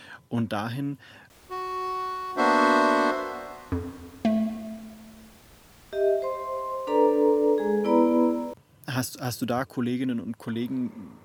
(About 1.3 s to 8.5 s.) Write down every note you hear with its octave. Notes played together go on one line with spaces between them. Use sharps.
F#4
A#3 B3 D4 F#4 C5 E5
F2
A3
G4 D#5 E5
C5 C6
D4 A4 B4 D5 A#5
G#3 G#4
B3 E4 B4 D5 A#5 B5